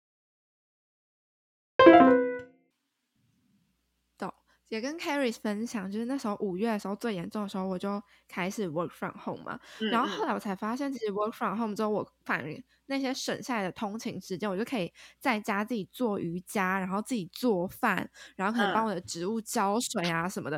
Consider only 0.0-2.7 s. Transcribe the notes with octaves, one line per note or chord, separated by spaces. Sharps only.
C5
E4
F5
C4
B4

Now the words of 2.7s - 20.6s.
懂 也跟 Carrie 分享，就是那时候五月的时候最严重的时候，我就开始 work from home 嘛。然后后来我才发现，其实 work from home 之后，我反而那些省下来的通勤时间，我就可以在家自己做瑜伽，然后自己做饭，然后可能帮我的植物浇水啊什么的。